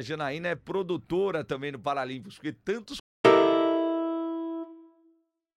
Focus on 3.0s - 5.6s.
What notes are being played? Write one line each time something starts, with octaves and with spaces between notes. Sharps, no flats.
E4 G4 A4 A#4 D#5 E5